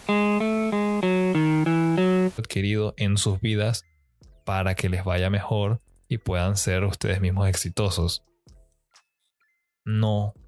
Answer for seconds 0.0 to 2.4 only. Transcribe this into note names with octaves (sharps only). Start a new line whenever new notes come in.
G#3
A3
G#3
F#3
D#3
E3
F#3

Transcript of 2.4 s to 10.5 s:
adquirido en sus vidas para que les vaya mejor y puedan ser ustedes mismos exitosos. No